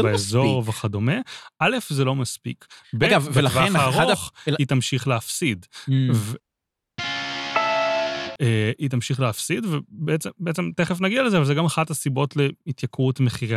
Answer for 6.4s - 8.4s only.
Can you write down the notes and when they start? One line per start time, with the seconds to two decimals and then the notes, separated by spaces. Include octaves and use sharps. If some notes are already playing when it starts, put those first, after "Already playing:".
6.99 C#4 F4
7.56 E5 A5 E6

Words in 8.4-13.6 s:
אה, היא תמשיך להפסיד, ובעצם בעצם תכף נגיע לזה, אבל זה גם אחת הסיבות להתייקרות מחירי